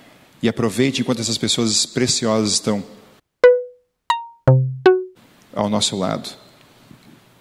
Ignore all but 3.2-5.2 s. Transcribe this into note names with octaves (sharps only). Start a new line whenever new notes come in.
B4
A#5
C3
F#4